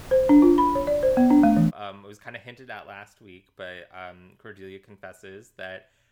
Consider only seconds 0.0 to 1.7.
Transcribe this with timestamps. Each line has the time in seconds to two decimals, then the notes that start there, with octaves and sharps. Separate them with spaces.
0.11 C5
0.29 D4
0.42 F4
0.58 B5
0.75 C#5
0.87 D5
1.03 C5
1.17 B3
1.30 D4
1.43 A3
1.57 E3